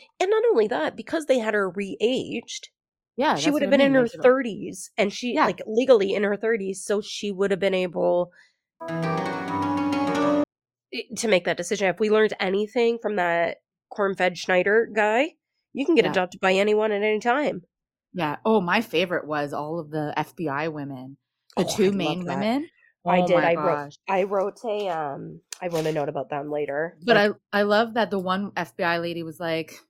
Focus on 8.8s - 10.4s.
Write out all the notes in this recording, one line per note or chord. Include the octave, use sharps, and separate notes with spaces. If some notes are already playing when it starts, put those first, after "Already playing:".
Already playing: B3 E4
E3
F#2 G4
F#3
F#4
F#3
G2
C#4
C#4
F#3 C#4
F#2
D4
C#3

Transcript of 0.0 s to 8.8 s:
And not only that, because they had her re-aged, Yeah, she would have what I been in her 30s and she Yeah. like legally in her 30s so she would have been able